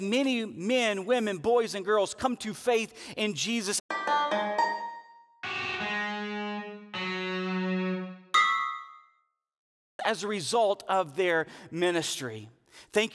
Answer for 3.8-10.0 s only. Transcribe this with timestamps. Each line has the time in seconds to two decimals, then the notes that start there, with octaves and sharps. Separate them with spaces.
3.90 G4
4.07 D4
4.31 G#3
4.58 A#5
5.44 F#4 G4
5.81 G#3
6.95 F#3
8.34 C#6 D#6 E6 B6 C7